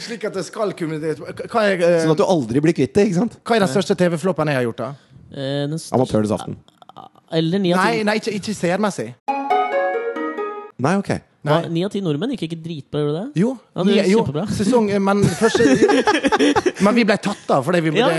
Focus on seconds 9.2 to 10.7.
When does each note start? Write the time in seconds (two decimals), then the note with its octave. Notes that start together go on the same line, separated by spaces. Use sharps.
9.28 C#4 G#5
9.50 G#4 F#5
9.72 F4 C#5
9.94 A#4
10.16 D#4
10.37 G#4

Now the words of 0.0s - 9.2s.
Slik at det skal kunne er, eh, Sånn at du aldri blir kvitt det. ikke sant? hva er den største TV-floppen jeg har gjort, da? Eh, Amatørenes aften. Eller ni av Nei, ti nei ikke, ikke seermessig.